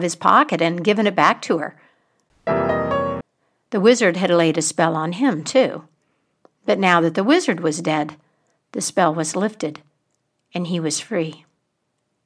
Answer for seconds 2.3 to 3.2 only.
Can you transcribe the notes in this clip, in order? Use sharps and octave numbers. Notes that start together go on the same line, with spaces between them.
F2 C3 E3 G3 A#3 E5
D#5
C#5